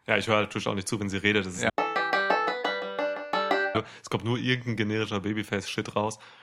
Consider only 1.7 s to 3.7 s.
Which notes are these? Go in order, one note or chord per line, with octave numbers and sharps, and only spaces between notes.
E3 A4
E3 G4
G3 G4
E3 A4
B3 B4
G3 B4
G3
D4
D4
G3 A4
D4 G4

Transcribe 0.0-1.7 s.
Ja, ich höre natürlich auch nicht zu, wenn sie redet. Es, Ja.